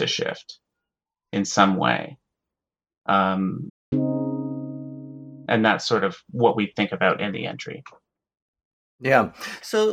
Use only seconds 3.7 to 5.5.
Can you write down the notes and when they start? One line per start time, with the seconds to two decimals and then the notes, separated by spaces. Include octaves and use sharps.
3.92 C#3 C4 D#4